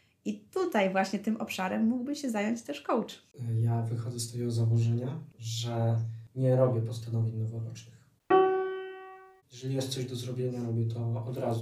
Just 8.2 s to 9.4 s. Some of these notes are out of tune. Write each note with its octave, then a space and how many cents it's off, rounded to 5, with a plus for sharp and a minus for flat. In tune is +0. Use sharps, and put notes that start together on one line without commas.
F#4 +40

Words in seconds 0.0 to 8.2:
I tutaj właśnie tym obszarem mógłby się zająć też coach. Ja wychodzę z tego założenia, że nie robię postanowień noworocznych.